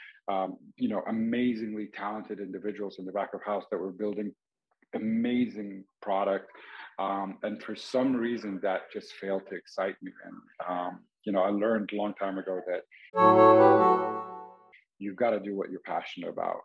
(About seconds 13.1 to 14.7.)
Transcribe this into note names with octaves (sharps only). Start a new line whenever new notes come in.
A2 F#3 A4 C#5
A4 C#5
G4 B4
F#4 A4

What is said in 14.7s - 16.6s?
you've got to do what you're passionate about.